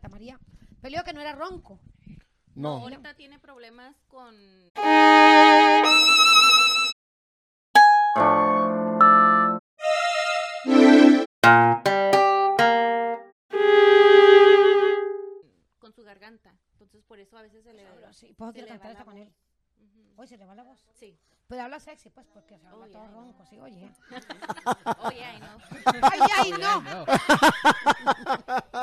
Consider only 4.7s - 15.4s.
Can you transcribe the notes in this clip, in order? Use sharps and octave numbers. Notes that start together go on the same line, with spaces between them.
D#4 G#4
E6
G#5
A2 F3 D4 C#6
D5 E6
D#5 F5 E6
C4 D4 E4 A4 E5 G5
A#2
G3
G4
A#3
G4 G#4